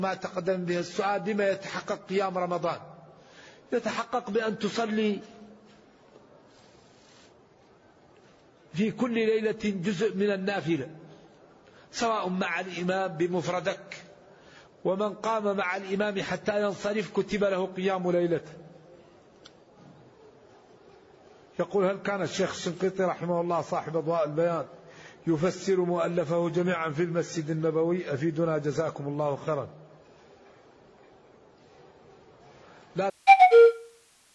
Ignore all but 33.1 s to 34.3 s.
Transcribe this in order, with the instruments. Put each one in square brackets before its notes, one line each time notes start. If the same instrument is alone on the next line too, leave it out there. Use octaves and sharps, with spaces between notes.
[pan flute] G5
F#5
A#4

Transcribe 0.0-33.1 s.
ما تقدم به السؤال بما يتحقق قيام رمضان؟ يتحقق بأن تصلي في كل ليلة جزء من النافلة سواء مع الإمام بمفردك ومن قام مع الإمام حتى ينصرف كتب له قيام ليلته. يقول هل كان الشيخ الشنقيطي رحمه الله صاحب أضواء البيان يفسر مؤلفه جميعا في المسجد النبوي؟ أفيدنا جزاكم الله خيرا. لا